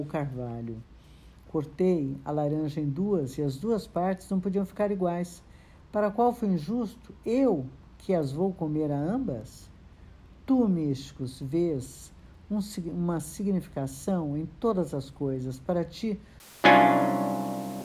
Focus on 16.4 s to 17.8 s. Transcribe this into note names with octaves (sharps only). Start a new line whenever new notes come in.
C2 F#3 C#4 D4 F4 G#5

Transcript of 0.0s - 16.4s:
carvalho. Cortei a laranja em duas e as duas partes não podiam ficar iguais. Para qual foi injusto? Eu, que as vou comer a ambas? Tu, místicos, vês um, uma significação em todas as coisas. Para ti,